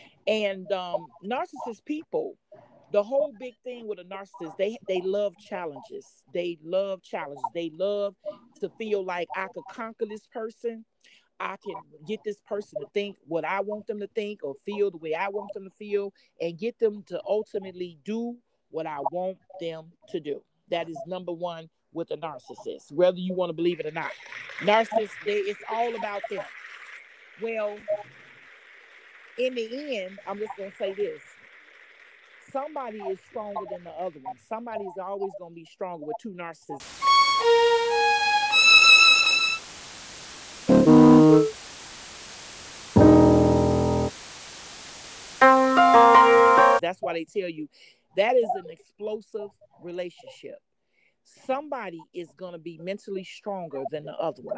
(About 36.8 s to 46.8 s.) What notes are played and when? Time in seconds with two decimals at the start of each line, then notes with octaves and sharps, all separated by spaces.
37.03 C#6
37.42 A#4
37.93 G#5
38.56 E6
39.27 E6
40.68 D1 C5
40.87 D#3 B3
41.29 A4
42.96 E1 D#4
45.41 C4
45.77 F5
45.94 A#3
46.14 A#4 C6
46.57 C#5 G5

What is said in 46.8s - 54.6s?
That's why they tell you that is an explosive relationship. Somebody is gonna be mentally stronger than the other one.